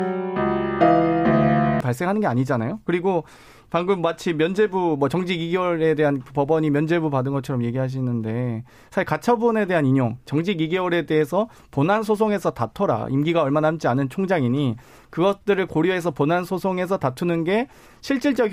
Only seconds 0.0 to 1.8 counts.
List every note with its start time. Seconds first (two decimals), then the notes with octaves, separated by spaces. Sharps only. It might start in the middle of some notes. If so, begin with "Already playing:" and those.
Already playing: F#3 G3 F#5
0.36 C#2
0.81 E3 D#5 F5
1.25 D2